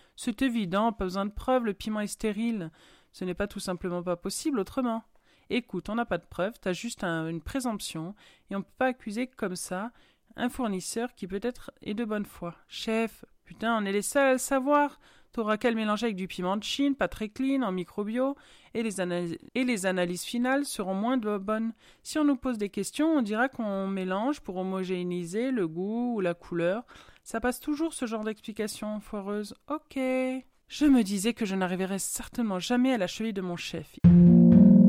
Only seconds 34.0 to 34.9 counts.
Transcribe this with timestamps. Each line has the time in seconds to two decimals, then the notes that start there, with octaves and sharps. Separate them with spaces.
34.04 F3
34.26 A#3
34.52 G3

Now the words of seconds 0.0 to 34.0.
C'est évident, pas besoin de preuves, le piment est stérile. Ce n'est pas tout simplement pas possible autrement. Écoute, on n'a pas de preuves, t'as juste une présomption, et on peut pas accuser comme ça un fournisseur qui peut-être est de bonne foi. Chef, putain, on est les seuls à le savoir. T'auras qu'à le mélanger avec du piment de Chine, pas très clean, en microbio, et les, et les analyses finales seront moins bonnes. Si on nous pose des questions, on dira qu'on mélange pour homogénéiser le goût ou la couleur. Ça passe toujours ce genre d'explication foireuse. Ok. Je me disais que je n'arriverais certainement jamais à la cheville de mon chef.